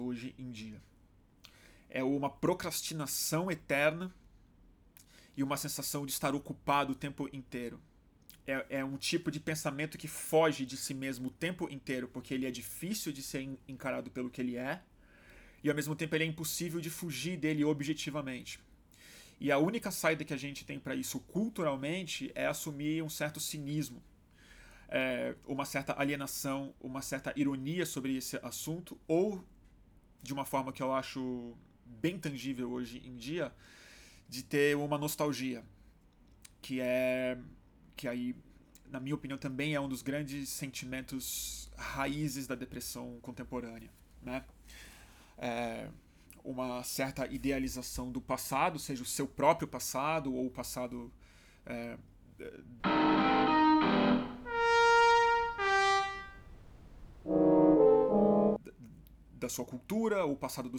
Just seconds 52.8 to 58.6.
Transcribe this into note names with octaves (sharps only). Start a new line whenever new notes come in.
F#3 G3 A3 C4 D#4
C4 D#4 A4 B4 F#5 G5
D#4
G#2 F3 B3 D4 G4 D5
A#4
G4
D#3 E3 F#3 D#4
D#3 C4 A4
D3 E3 G#3 A3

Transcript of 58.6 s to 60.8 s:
da sua cultura, o passado do